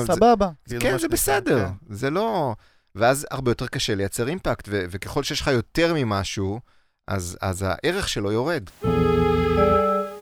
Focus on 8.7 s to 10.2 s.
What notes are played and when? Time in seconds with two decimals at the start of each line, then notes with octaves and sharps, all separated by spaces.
8.84 A#1 E2 G#4 A4
9.56 G3 D5 E6